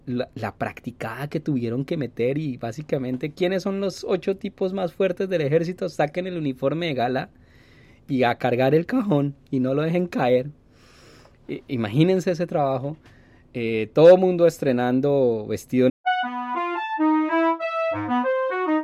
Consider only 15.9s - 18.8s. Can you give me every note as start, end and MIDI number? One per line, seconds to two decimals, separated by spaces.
16.06 16.22 78
16.23 16.53 59
16.55 16.74 65
16.76 16.92 81
16.98 17.25 63
17.29 17.49 64
17.60 17.90 76
17.92 18.03 44
18.08 18.18 59
18.24 18.49 72
18.51 18.62 66
18.66 18.76 63